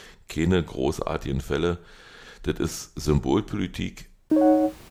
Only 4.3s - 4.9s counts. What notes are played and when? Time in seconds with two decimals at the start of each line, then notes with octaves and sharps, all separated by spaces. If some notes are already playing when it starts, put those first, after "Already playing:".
4.31 D#4
4.36 C#5
4.41 F#5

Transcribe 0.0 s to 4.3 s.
keine großartigen Fälle. Das ist Symbolpolitik,